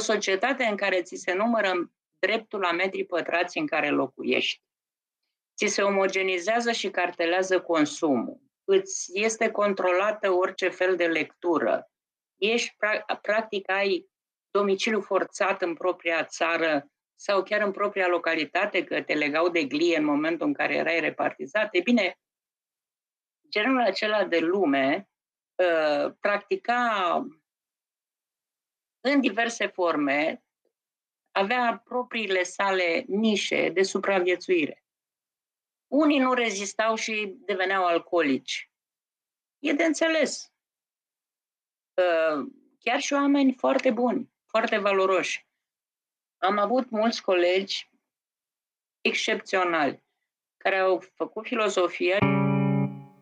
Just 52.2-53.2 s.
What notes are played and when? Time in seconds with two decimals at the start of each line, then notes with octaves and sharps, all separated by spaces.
52.22 C#3 G3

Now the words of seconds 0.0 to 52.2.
societate în care ți se numără dreptul la metri pătrați în care locuiești. Ți se omogenizează și cartelează consumul îți este controlată orice fel de lectură. Ești, practic, ai domiciliu forțat în propria țară sau chiar în propria localitate, că te legau de glie în momentul în care erai repartizat. E bine, genul acela de lume uh, practica în diverse forme, avea propriile sale nișe de supraviețuire. Unii nu rezistau și deveneau alcoolici. E de înțeles. Chiar și oameni foarte buni, foarte valoroși. Am avut mulți colegi excepționali. care au făcut filozofia